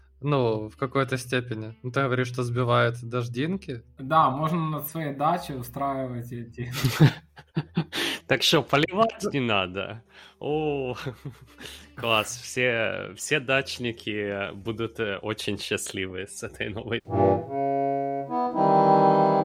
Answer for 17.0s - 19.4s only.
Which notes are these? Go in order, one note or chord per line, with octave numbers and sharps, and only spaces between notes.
G2 A#2 E3
C#3
B3 E4
D#3 E3 G3 C4 D#4 E4